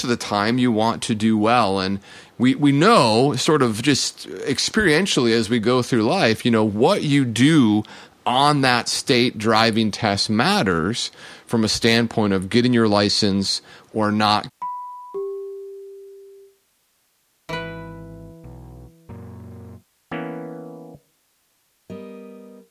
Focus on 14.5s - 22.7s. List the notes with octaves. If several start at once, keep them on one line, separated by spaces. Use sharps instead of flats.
B5
G4
G#1 E3 B4
B1
F#2 A#2
E3 A#3 B3 C#4
G3 B3 A#4 D#5